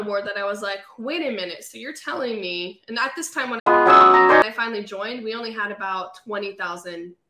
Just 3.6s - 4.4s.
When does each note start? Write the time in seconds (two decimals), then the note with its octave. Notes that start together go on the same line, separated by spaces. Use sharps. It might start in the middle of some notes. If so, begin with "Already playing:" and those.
3.66 G#3 B3 F4
3.86 F#3 C#4 D#6 E6
4.00 C#6
4.14 A#5
4.29 C#4 D#4 C5 D5